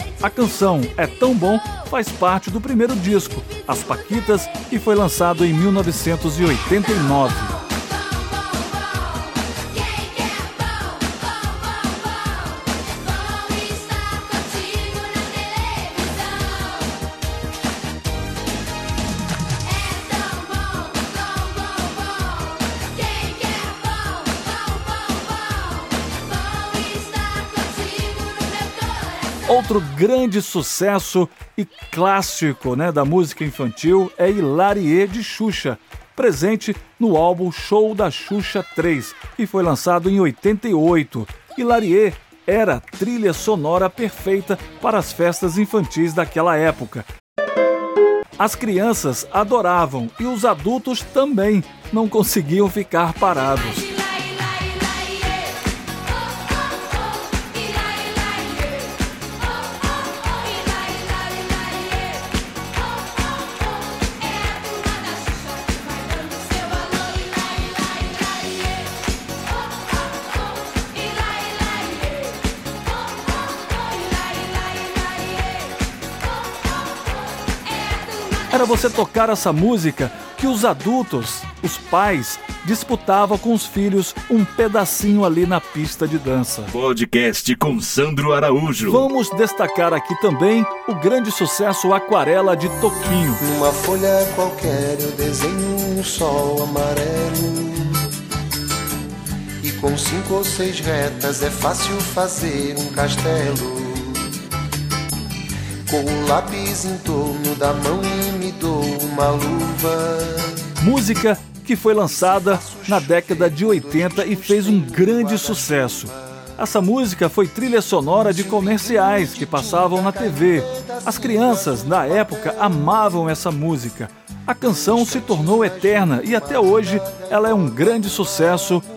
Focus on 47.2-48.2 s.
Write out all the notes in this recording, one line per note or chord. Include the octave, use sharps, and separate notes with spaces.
D5
C#5
E4 C5
G#4